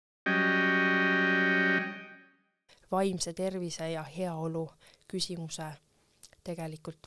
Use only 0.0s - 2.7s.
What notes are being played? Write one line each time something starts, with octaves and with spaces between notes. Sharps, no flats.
F#3 G3 C#4 D#5 G5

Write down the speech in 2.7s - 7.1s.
vaimse tervise ja heaolu küsimuse tegelikult